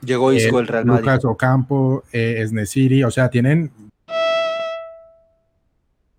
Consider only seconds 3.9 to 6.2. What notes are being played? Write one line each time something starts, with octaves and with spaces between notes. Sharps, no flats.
E5